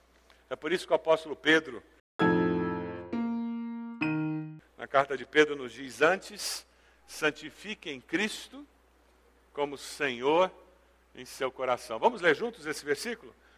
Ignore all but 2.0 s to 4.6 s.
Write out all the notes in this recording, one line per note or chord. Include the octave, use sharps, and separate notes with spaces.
F2 A2 D#4 A4 E6 G#6
A#3
D#3 D#7